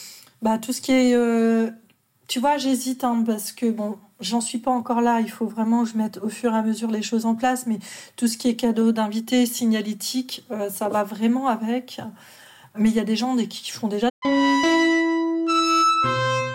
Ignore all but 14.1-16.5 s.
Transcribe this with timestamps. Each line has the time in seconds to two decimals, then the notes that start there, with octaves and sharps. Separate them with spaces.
14.25 C#4 B5
14.63 E4
15.49 E6
16.04 B2 C5